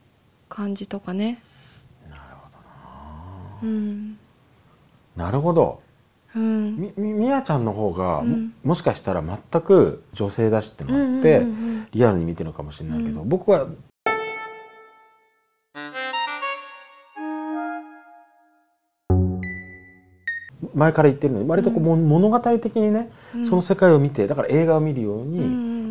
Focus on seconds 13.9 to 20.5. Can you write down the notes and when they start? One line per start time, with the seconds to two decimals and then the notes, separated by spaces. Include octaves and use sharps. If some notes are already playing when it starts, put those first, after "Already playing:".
14.06 A4
15.75 D3
15.94 C4
16.13 A#5
16.27 D4
16.42 C#5
17.16 D#4 G#5
17.53 F5
19.10 F#2
19.43 B6
20.27 A#6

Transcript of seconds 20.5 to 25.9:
前から言ってるのに割とこう、も物語的にね、その世界を見てだから映画を見るように、うんうんうん。